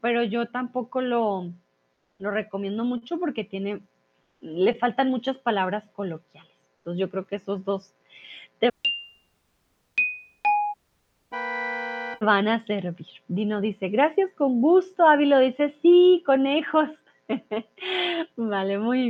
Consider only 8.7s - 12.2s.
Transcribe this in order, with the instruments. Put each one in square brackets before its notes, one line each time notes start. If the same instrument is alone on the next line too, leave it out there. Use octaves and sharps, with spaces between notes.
[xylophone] F7
D#7
G#5
[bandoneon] A#3 B4 G5 B5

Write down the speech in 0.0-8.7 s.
pero yo tampoco lo, lo recomiendo mucho porque tiene, le faltan muchas palabras coloquiales. Entonces yo creo que esos dos te